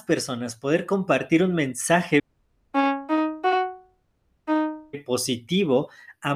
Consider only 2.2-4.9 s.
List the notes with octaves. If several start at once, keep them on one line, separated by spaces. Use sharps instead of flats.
C#4
D#4
F#4
D#4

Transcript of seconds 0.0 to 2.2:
personas, poder compartir un mensaje